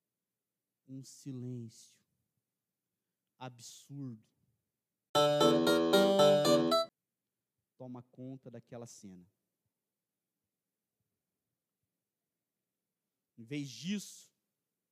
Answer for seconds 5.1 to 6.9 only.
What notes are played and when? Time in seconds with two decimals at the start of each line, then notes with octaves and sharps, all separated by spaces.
5.15 D3 A4
5.41 E2 A4
5.67 E2 A#4
5.93 G3 A#4
6.19 D3 A4
6.45 E2 D5
6.72 E5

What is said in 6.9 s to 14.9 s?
toma conta daquela cena. Em vez disso,